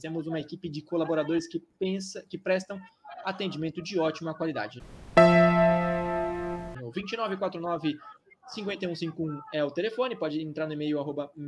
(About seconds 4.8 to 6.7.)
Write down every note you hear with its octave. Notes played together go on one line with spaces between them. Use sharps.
F3 E5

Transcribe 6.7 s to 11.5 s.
No 2949 5151 é o telefone, pode entrar no e-mail arroba,